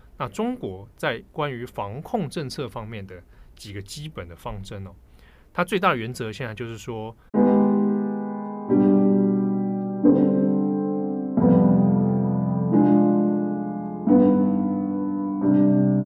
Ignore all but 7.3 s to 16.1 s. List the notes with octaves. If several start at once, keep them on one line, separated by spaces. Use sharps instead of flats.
D#3 G#3 B3 D#4 G4
B2 G3 D4 G4
D3 G3 C4
F2 C3 G3 B3
F3 G#3 D4
G2 D#3 B3
C3 G3 D4